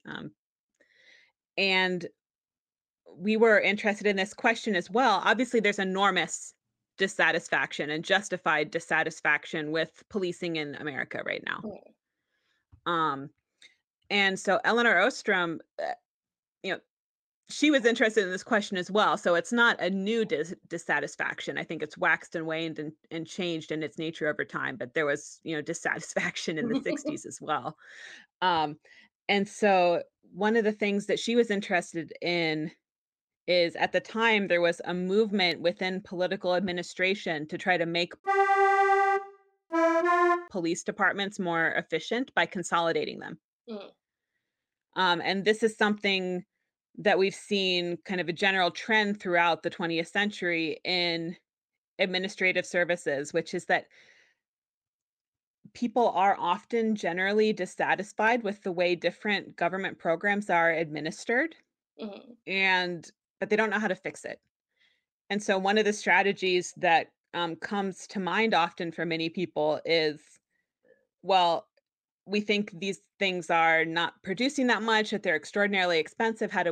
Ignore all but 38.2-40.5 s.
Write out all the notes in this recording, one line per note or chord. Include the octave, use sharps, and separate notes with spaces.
G4
E4
F4